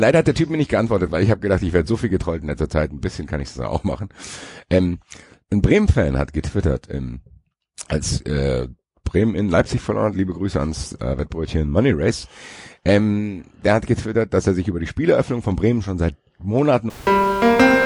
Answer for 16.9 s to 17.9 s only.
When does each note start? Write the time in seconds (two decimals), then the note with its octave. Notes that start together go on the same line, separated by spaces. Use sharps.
17.07 G3
17.42 A#3
17.59 C4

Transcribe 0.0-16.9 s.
Leider hat der Typ mir nicht geantwortet, weil ich habe gedacht, ich werde so viel getrollt in letzter Zeit. Ein bisschen kann ich das auch machen. Ähm, ein Bremen-Fan hat getwittert, ähm, als äh, Bremen in Leipzig verloren hat. Liebe Grüße ans äh, Wettbrötchen Money Race. Ähm, der hat getwittert, dass er sich über die Spieleröffnung von Bremen schon seit Monaten